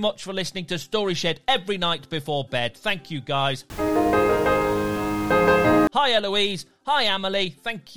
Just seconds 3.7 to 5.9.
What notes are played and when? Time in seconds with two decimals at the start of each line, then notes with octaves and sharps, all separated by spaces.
3.78 D#4 G#4
3.95 G#2 F4 A#4
4.13 G#4 C5
4.29 D#3 A#4 D#5
4.46 G#4 C5
4.64 G#2
4.96 G#2
5.30 F3 G#4 C5
5.47 G#4 C5
5.64 A#2 D#4 G#4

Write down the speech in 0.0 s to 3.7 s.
much for listening to Story Shed every night before bed. Thank you, guys.